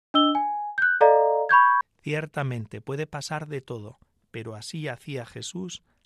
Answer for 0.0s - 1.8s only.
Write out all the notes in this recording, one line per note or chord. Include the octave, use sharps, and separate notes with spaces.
D4 D#5 E6 G7
G#5
F#6 G6
A4 D5 D#5 F5 A#5
B5 C#6 G6 G#6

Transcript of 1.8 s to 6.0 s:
Ciertamente puede pasar de todo, pero así hacía Jesús,